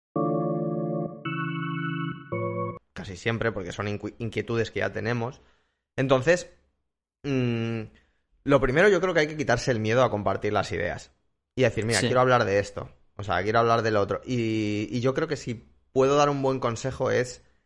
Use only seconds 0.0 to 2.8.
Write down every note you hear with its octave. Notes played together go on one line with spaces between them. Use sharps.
D3 E3 A3 F4 C#5 D5
C#3 E3 C#6 E6 F#6
A2 F3 B4 C#5 C#6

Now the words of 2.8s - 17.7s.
casi siempre, porque son inquietudes que ya tenemos. Entonces, mmm, lo primero yo creo que hay que quitarse el miedo a compartir las ideas. Y decir, mira, Sí. quiero hablar de esto. O sea, quiero hablar del otro. Y, y yo creo que si puedo dar un buen consejo es